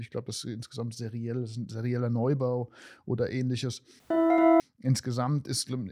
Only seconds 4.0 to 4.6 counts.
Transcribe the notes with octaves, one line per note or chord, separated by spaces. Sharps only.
E4 E5
F5
E4 E5